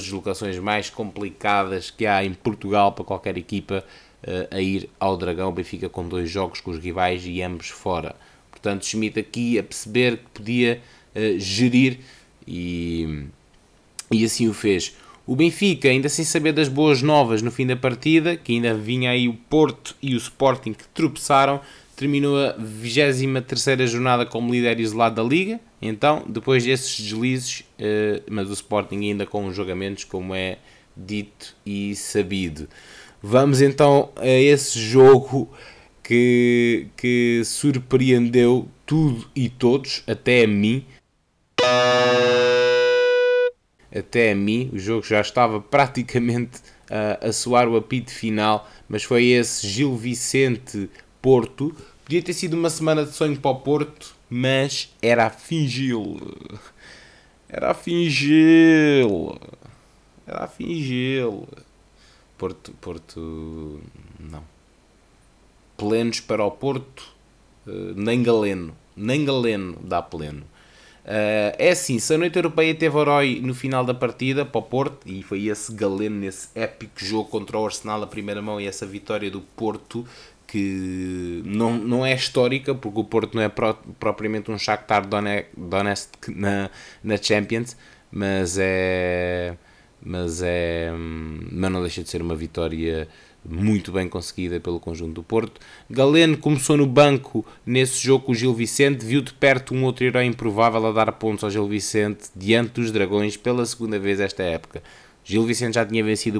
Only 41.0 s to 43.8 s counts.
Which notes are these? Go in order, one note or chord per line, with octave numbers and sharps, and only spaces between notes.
B4 D#5